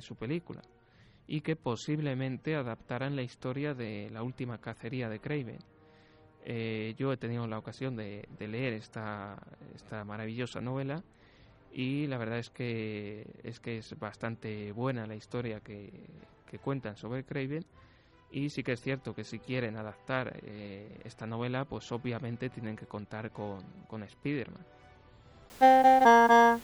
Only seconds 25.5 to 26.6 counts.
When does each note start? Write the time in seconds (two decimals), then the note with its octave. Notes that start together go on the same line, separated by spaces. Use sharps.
25.62 C4
25.84 C4
26.00 C4
26.05 A#3
26.29 A#3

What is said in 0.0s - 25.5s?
su película y que posiblemente adaptaran la historia de la última cacería de Craven. Eh, yo he tenido la ocasión de, leer esta, esta, maravillosa novela y la verdad es que es, que es bastante buena la historia que, cuentan sobre Craven y sí que es cierto que si quieren adaptar eh, esta novela pues obviamente tienen que contar con, con Spider-Man.